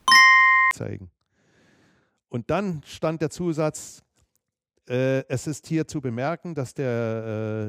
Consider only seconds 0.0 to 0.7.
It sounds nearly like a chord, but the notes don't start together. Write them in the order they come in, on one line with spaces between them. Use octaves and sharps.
C6 A#6 C7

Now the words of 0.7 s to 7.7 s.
zeigen. Und dann stand der Zusatz, äh, es ist hier zu bemerken, dass der